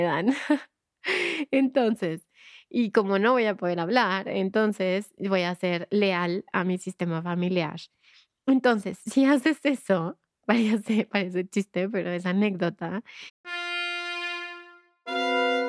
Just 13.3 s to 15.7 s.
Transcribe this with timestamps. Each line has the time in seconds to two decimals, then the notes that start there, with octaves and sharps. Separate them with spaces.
13.46 F4
15.07 C4 F#4 B4 F5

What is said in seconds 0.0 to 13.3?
dan. entonces, y como no voy a poder hablar, entonces voy a ser leal a mi sistema familiar. Entonces, si haces eso, parece, parece chiste, pero es anécdota,